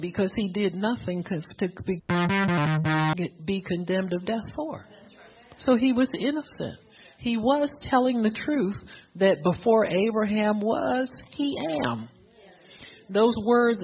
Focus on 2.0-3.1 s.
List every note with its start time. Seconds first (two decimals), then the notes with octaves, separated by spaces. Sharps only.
2.10 F3
2.29 G3
2.48 F3
2.57 D3
2.67 D#3
2.85 D#3